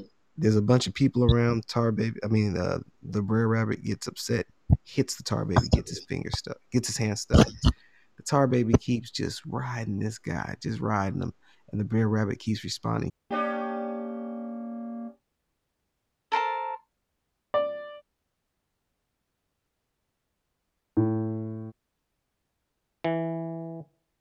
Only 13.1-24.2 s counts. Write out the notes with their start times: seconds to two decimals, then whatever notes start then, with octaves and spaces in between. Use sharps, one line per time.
13.31 A#3 C#4 D4 G4
16.32 A4 A#4 C5 A5
17.54 D5
20.97 A2
23.04 E3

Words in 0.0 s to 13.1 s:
there's a bunch of people around. Tar baby, I mean, uh, the Brer Rabbit gets upset, hits the tar baby, gets his finger stuck, gets his hand stuck. The tar baby keeps just riding this guy, just riding him, and the Brer Rabbit keeps responding.